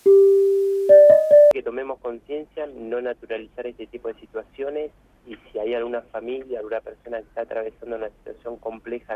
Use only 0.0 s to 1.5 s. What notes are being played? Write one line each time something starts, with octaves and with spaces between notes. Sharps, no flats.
G4
D5
D#5
D5